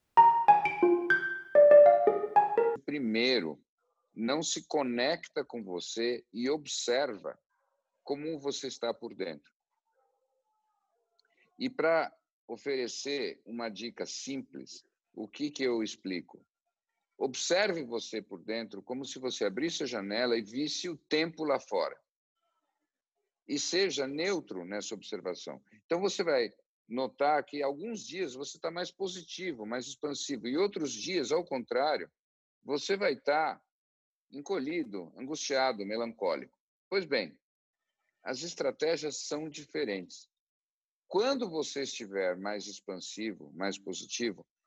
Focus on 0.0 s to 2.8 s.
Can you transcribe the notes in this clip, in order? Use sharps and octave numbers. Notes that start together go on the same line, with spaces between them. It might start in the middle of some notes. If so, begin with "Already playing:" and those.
A#5
G#5
D7
F4
G6
D5
D5
F5
G#4
G#5
A#4